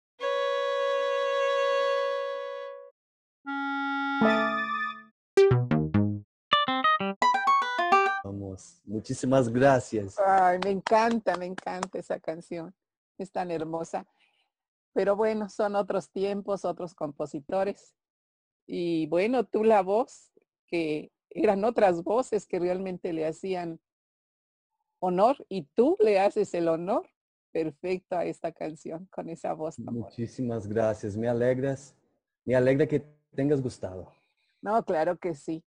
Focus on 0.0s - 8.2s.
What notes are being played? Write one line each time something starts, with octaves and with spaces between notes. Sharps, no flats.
B4 C#5
C#4
A3 E5 D6 D#6 A6
G4
B2
D#2
G#2
D5
C4
D#5
G3
B5
G5
C#6
B4
F4
G4
G5